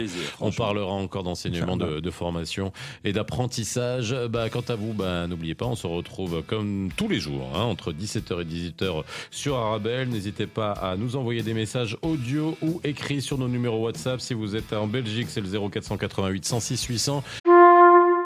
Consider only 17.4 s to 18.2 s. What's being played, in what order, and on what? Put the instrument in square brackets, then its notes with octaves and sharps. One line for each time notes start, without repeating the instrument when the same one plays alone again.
[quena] F4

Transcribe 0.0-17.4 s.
plaisir. On parlera encore d'enseignement, de, de formation et d'apprentissage. Bah, quant à vous, bah, n'oubliez pas, on se retrouve comme tous les jours, hein, entre 17h et 18h sur Arabelle. N'hésitez pas à nous envoyer des messages audio ou écrits nos numéros WhatsApp. Si vous êtes en Belgique, c'est le 0488 106 800.